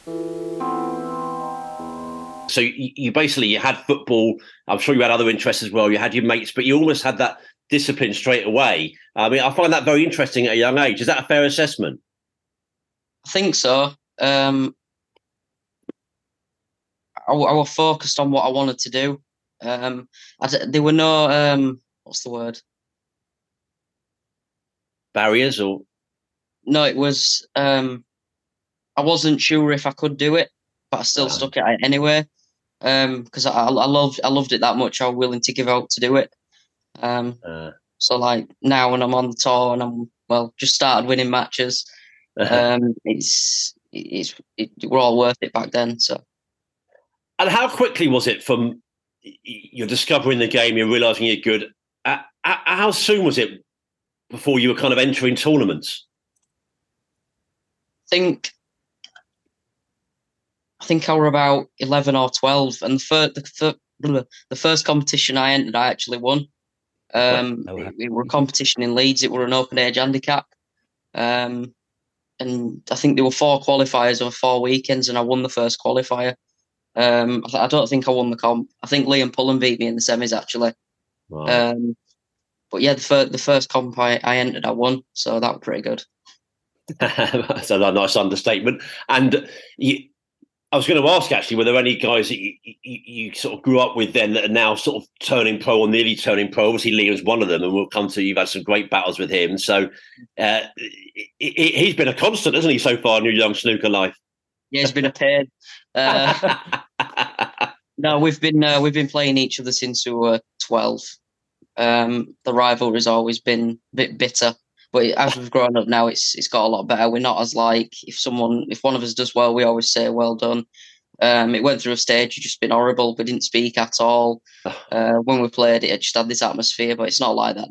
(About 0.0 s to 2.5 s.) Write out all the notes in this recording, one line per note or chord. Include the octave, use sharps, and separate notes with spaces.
E3 E4 F4 A4
B3 C4
D#5 A#5
E2